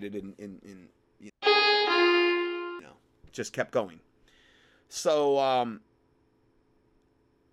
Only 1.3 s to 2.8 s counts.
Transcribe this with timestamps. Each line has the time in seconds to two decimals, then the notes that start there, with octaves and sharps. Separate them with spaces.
1.43 G#4
1.89 F4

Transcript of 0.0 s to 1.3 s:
it and in, in, in you